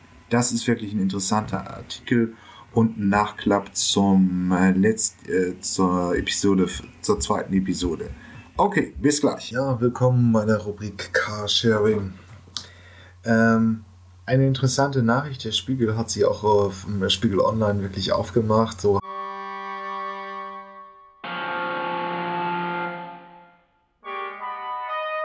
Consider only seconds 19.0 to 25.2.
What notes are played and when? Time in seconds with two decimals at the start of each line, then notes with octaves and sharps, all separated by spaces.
19.03 G3 C#6
21.24 F3 C#4
24.04 G#3 A#3 G4 D5 C#6
24.40 D#5 F#5 A5 B5
24.88 D#5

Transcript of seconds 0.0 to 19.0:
das ist wirklich ein interessanter Artikel und ein Nachklapp zum äh, letzt, äh, zur Episode, zur zweiten Episode. Okay, bis gleich. Ja, willkommen bei der Rubrik Carsharing. Ähm, eine interessante Nachricht, der Spiegel hat sie auch auf dem Spiegel Online wirklich aufgemacht, so